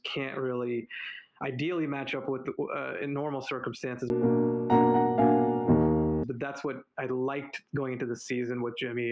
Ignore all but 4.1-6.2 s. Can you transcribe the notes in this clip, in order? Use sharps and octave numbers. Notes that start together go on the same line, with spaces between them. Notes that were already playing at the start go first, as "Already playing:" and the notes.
Already playing: B2 A#3 D4
B2 A#3 D4
B2 A#3 D4 F#5 A#5
F#5 A#5
B2 A#3 D4 F5 G#5
D#2 D#3 A#3 D#4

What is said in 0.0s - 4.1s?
can't really ideally match up with uh, in normal circumstances.